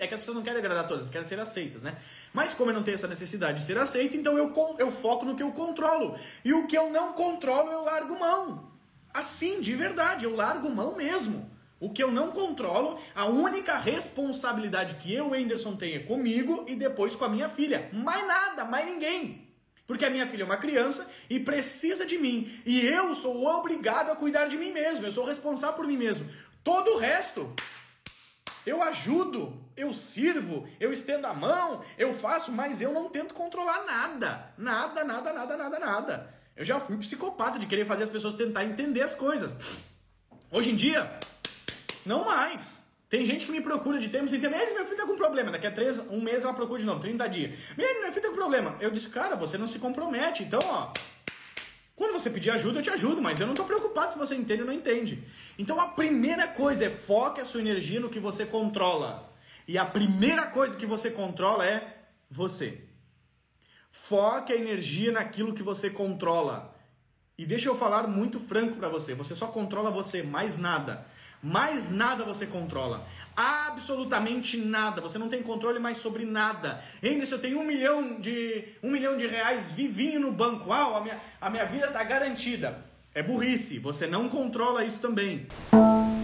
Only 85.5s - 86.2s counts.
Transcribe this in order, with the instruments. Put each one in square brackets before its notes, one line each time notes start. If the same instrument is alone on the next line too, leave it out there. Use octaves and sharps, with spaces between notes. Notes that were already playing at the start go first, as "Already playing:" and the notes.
[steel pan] A3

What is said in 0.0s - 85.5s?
É que as pessoas não querem agradar todas, querem ser aceitas, né? Mas como eu não tenho essa necessidade de ser aceito, então eu, eu foco no que eu controlo. E o que eu não controlo, eu largo mão. Assim, de verdade, eu largo mão mesmo. O que eu não controlo, a única responsabilidade que eu, Anderson, tenho é comigo e depois com a minha filha. Mais nada, mais ninguém. Porque a minha filha é uma criança e precisa de mim. E eu sou obrigado a cuidar de mim mesmo. Eu sou responsável por mim mesmo. Todo o resto, eu ajudo, eu sirvo, eu estendo a mão, eu faço, mas eu não tento controlar nada. Nada, nada, nada, nada, nada. Eu já fui psicopata de querer fazer as pessoas tentar entender as coisas. Hoje em dia, não mais. Tem gente que me procura de tempos em tempos. Meu filho tá com problema. Daqui a três, um mês ela procura de novo, 30 dias. Meu filho tá com problema. Eu disse, cara, você não se compromete. Então, ó. Quando você pedir ajuda, eu te ajudo, mas eu não tô preocupado se você entende ou não entende. Então a primeira coisa é foque a sua energia no que você controla. E a primeira coisa que você controla é você. Foque a energia naquilo que você controla. E deixa eu falar muito franco para você, você só controla você, mais nada. Mais nada você controla. Absolutamente nada. Você não tem controle mais sobre nada. Se eu tenho um milhão de, um milhão de reais vivinho no banco, ah, a, minha, a minha vida está garantida. É burrice, você não controla isso também.